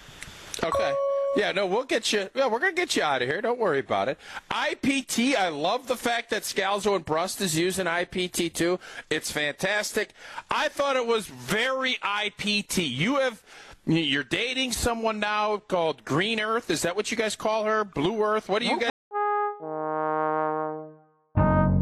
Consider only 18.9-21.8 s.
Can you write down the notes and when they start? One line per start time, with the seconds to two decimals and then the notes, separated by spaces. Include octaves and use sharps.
19.14 G#4
19.63 D#3
21.37 F#1 F2 D#4